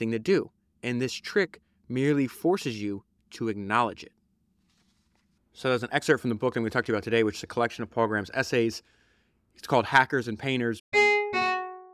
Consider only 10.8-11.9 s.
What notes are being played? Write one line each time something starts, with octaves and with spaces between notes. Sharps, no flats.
G#4
F#4